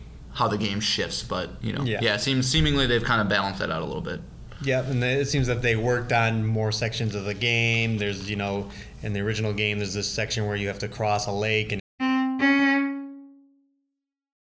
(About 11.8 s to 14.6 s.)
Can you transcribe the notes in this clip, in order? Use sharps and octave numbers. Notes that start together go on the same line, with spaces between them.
C4
C#4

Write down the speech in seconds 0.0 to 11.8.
how the game shifts. But you know, Yeah. yeah, it seems seemingly they've kind of balanced that out a little bit. Yep, and it seems that they worked on more sections of the game. There's, you know, in the original game, there's this section where you have to cross a lake and